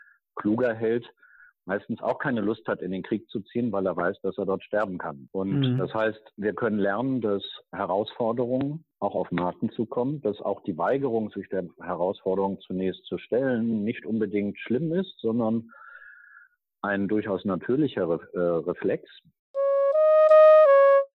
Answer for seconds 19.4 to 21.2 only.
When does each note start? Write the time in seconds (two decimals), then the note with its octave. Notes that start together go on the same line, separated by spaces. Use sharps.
19.56 C#5
19.93 D#5
20.29 D#5
20.66 C#5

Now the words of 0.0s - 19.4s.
kluger Held meistens auch keine Lust hat, in den Krieg zu ziehen, weil er weiß, dass er dort sterben kann. Und mhm. das heißt, wir können lernen, dass Herausforderungen auch auf Marken zukommen, dass auch die Weigerung, sich der Herausforderung zunächst zu stellen, nicht unbedingt schlimm ist, sondern ein durchaus natürlicher äh, Reflex.